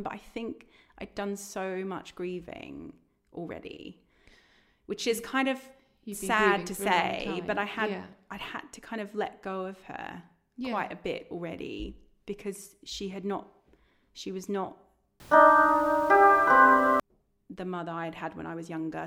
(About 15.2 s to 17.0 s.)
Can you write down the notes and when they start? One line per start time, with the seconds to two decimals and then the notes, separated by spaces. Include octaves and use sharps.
15.31 D4 D#4
16.10 G4 E5
16.47 C4 B4